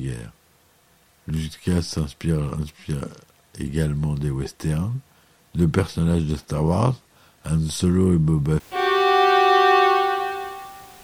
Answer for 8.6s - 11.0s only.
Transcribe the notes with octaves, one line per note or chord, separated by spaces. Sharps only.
F#4 G4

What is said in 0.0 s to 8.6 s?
guerres. Lucas s'inspire également des westerns. Deux personnages de Star Wars, Han Solo et Boba